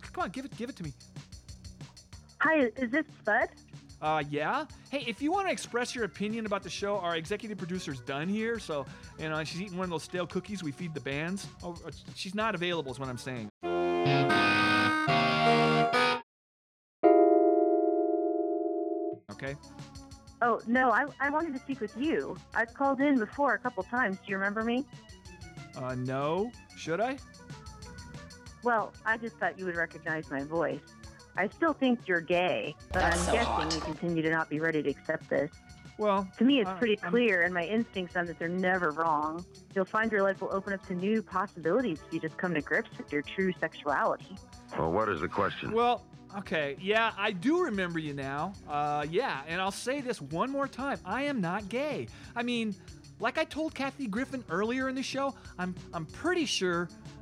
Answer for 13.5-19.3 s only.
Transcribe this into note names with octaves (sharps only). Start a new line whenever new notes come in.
F2 F4
C#3
G#2 B3 D#4
D#2 C3 D#4 G4 C#5 F5
A#3
B3 G#4 A#4
E4 F4 G4 G#4 D#5 F5